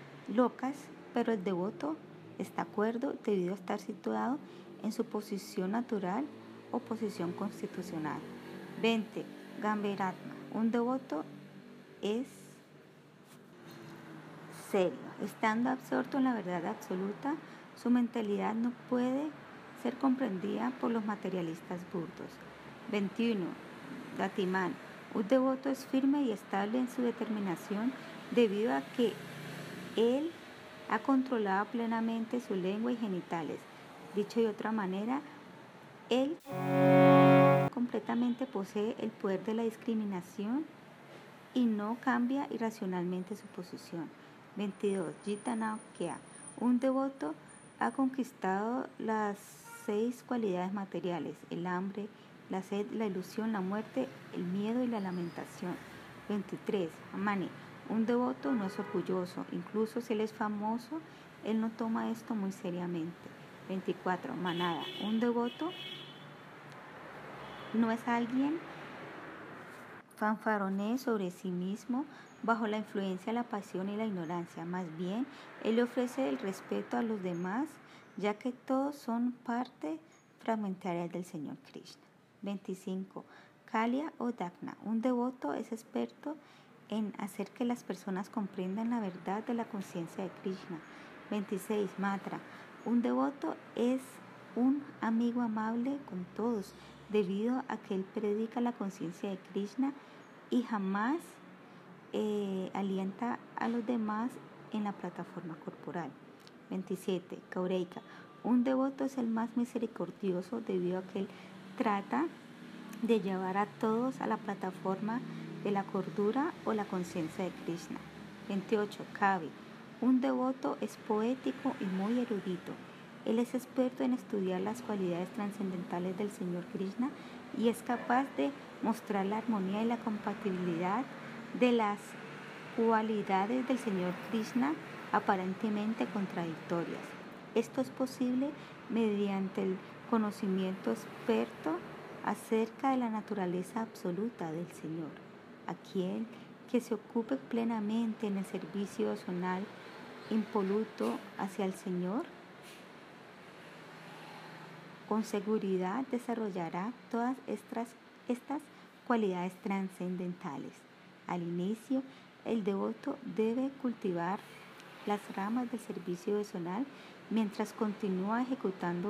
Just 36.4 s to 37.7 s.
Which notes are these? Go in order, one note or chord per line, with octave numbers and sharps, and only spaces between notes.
C#3 F#3 C#4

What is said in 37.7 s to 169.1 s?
completamente posee el poder de la discriminación y no cambia irracionalmente su posición. 22. Kea. Un devoto ha conquistado las seis cualidades materiales, el hambre, la sed, la ilusión, la muerte, el miedo y la lamentación. 23. Amani. Un devoto no es orgulloso, incluso si él es famoso, él no toma esto muy seriamente. 24. Manada. Un devoto no es alguien fanfaronee sobre sí mismo bajo la influencia de la pasión y la ignorancia. Más bien, él le ofrece el respeto a los demás, ya que todos son parte fragmentaria del Señor Krishna. 25. Kalia o Dagna. Un devoto es experto en hacer que las personas comprendan la verdad de la conciencia de Krishna. 26. Matra. Un devoto es un amigo amable con todos debido a que él predica la conciencia de Krishna y jamás eh, alienta a los demás en la plataforma corporal. 27. Kaureika. Un devoto es el más misericordioso debido a que él trata de llevar a todos a la plataforma de la cordura o la conciencia de Krishna. 28. Kavi. Un devoto es poético y muy erudito. Él es experto en estudiar las cualidades trascendentales del Señor Krishna y es capaz de mostrar la armonía y la compatibilidad de las cualidades del Señor Krishna aparentemente contradictorias. Esto es posible mediante el conocimiento experto acerca de la naturaleza absoluta del Señor. Aquel que se ocupe plenamente en el servicio zonal impoluto hacia el Señor, con seguridad desarrollará todas estas, cualidades trascendentales. Al inicio, el devoto debe cultivar las ramas del servicio devocional mientras continúa ejecutando